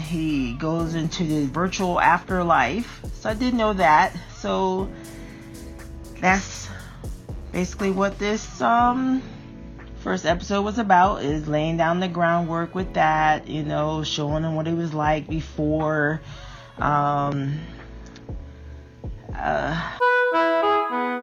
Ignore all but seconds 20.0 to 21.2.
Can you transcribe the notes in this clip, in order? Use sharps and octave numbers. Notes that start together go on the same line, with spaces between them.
B4
E4
G#4
B3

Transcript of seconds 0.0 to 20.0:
he goes into the virtual afterlife. So I did know that. So that's basically what this um, first episode was about is laying down the groundwork with that, you know, showing him what it was like before. Um, uh,